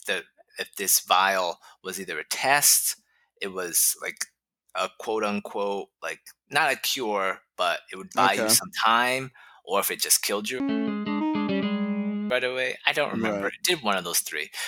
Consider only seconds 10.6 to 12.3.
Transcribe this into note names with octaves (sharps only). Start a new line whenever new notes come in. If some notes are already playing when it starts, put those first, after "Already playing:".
Already playing: C#4
A3
G#3
G#3 D4
D#4
G#3 D4
G3 C#4
G3 G#3